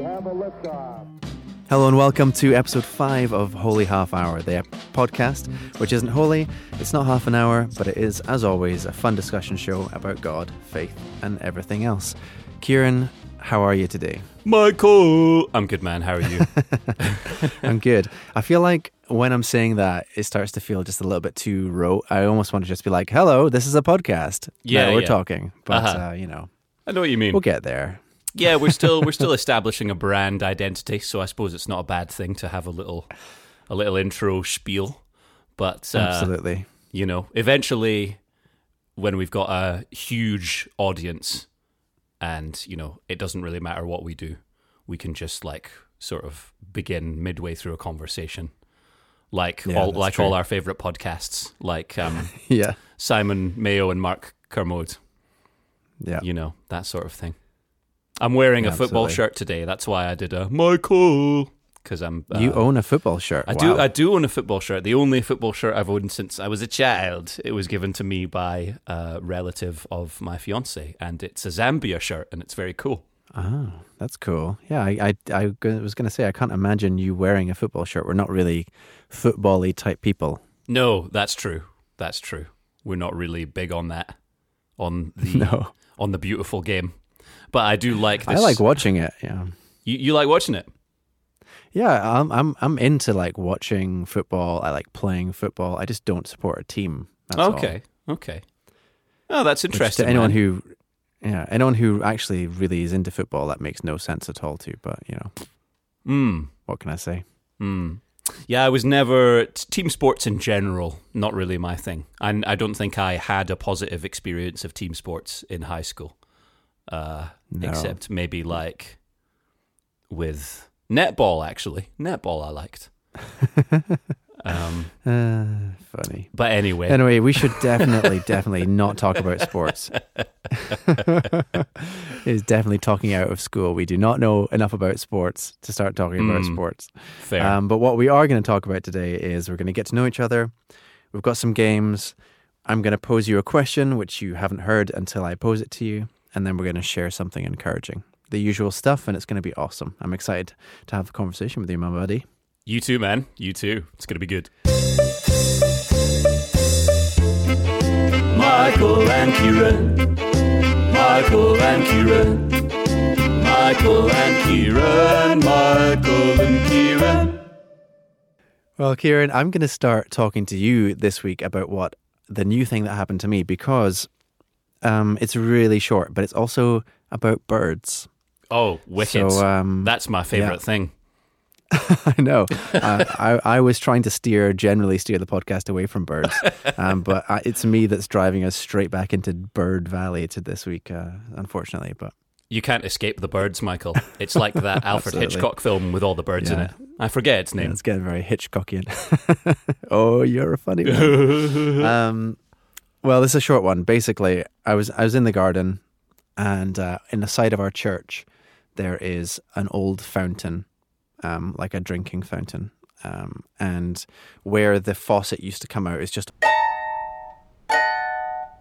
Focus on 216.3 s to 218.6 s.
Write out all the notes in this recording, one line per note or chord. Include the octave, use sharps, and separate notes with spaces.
D#5 F#5 A5 A#5
D#5 F#5 A5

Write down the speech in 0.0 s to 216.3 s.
have a liftoff. Hello and welcome to episode five of Holy Half Hour, the podcast which isn't holy, it's not half an hour, but it is, as always, a fun discussion show about God, faith, and everything else. Kieran, how are you today? Michael! I'm good, man. How are you? I'm good. I feel like when I'm saying that, it starts to feel just a little bit too rote. I almost want to just be like, "Hello, this is a podcast. Yeah, we're yeah. talking." But Uh-huh. uh, you know, I know what you mean. we'll get there. Yeah, we're still we're still establishing a brand identity, so I suppose it's not a bad thing to have a little a little intro spiel. But uh, Absolutely. you know, eventually, when we've got a huge audience, and you know, it doesn't really matter what we do, we can just like sort of begin midway through a conversation, like Yeah, all like true. all our favorite podcasts, like um, Yeah. Simon Mayo and Mark Kermode. Yeah. You know that sort of thing. I'm wearing a football absolutely. shirt today. That's why I did a Michael because I'm. Uh, you own a football shirt. I Wow. do. I do own a football shirt. The only football shirt I've owned since I was a child. It was given to me by a relative of my fiance, and it's a Zambia shirt, and it's very cool. Oh, that's cool. Yeah, I, I, I was going to say I can't imagine you wearing a football shirt. We're not really football-y type people. No, that's true. That's true. We're not really big on that. On the No, on the beautiful game, but I do like. This. I like watching it. Yeah, You, you like watching it? Yeah. I'm, I'm, I'm into like watching football. I like playing football. I just don't support a team. That's all. okay. Okay. Oh, that's interesting. To anyone who, yeah, anyone who actually really is into football, that makes no sense at all. To, but you know, Mm. what can I say? Mm. Yeah, I was never team sports in general. Not really my thing, and I don't think I had a positive experience of team sports in high school, uh, No. except maybe like with netball. Actually, netball I liked. um, Uh, funny. but anyway, Anyway, we should definitely, definitely not talk about sports. is definitely talking out of school. We do not know enough about sports to start talking about Mm. sports. fair. Um, but what we are going to talk about today is we're going to get to know each other. We've got some games. I'm going to pose you a question which you haven't heard until I pose it to you, and then we're going to share something encouraging. The usual stuff, and it's going to be awesome. I'm excited to have a conversation with you, my buddy. you too, man. You too. It's gonna be good. Michael and Kieran. Michael and Kieran. Michael and Kieran. Michael and Kieran. Well, Kieran, I'm going to start talking to you this week about what the new thing that happened to me because um, it's really short, but it's also about birds. Oh, wicked. So, um, That's my favorite yeah. thing. I know. uh, I, I was trying to steer, generally steer the podcast away from birds, um, but uh, it's me that's driving us straight back into Bird Valley to this week, uh, unfortunately. But You can't escape the birds, Michael. It's like that Alfred Hitchcock film with all the birds in it. I forget its yeah, name. it's getting very Hitchcockian. oh, you're a funny one. um, well, this is a short one. Basically, I was I was in the garden, and uh, in the side of our church, there is an old fountain, um, like a drinking fountain, um, and where the faucet used to come out is just